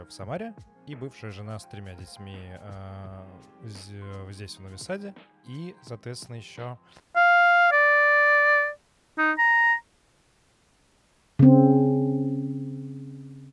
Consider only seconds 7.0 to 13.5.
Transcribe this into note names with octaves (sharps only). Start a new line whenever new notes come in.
F5
D5
D#4
A#5
C#3 C4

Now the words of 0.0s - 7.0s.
в Самаре. И бывшая жена с тремя детьми э, здесь, в Новисаде. И, соответственно, еще